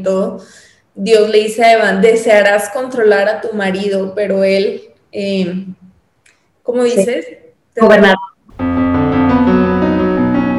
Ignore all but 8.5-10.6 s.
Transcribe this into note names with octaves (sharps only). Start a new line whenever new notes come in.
F2
F2
D3
F2
B3
F#3
B3
D#4
F#3
B2
C#4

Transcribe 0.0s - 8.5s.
todo, Dios le dice a Eva, desearás controlar a tu marido, pero él, eh, ¿cómo dices? Gobernará.